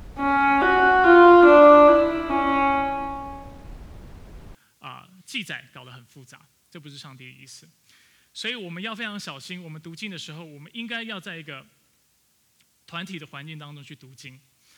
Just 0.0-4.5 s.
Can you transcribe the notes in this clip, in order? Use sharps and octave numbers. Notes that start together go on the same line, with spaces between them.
C#4
F#4
F4
D4
E4
C#4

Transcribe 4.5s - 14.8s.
啊记载搞得很复杂，这不是上帝的意思。所以我们要非常小心，我们读经的时候，我们应该要在一个团体的环境当中去读经。